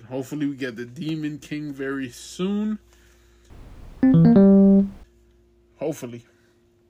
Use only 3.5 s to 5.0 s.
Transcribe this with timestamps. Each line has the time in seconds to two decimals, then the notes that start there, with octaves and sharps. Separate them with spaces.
4.03 C4
4.14 E3
4.25 A#3
4.36 G3